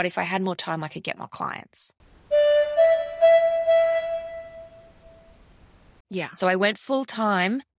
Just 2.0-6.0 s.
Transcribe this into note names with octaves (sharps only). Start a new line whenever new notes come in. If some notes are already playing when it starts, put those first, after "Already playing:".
D5
E5
E5
E5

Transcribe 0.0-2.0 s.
If I had more time, I could get more clients.